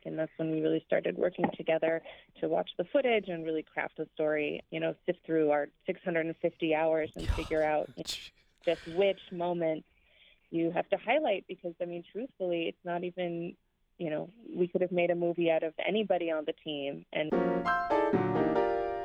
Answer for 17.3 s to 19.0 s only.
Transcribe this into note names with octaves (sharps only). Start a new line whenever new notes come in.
F3 F#3 A#3 C#4
F5 C6 E6 G6
D#4 E4 G#4 A4 D5 A5
A#2 D3 F#3
E3 A#3 D4 D#4 G4
F4 G4 A#4 D5